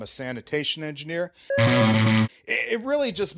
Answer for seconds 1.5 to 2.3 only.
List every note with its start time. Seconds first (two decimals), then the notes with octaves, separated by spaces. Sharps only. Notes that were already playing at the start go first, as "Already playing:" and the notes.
Already playing: C#5
1.58 A#2
1.67 B2
1.81 A2
1.94 A2
2.06 A2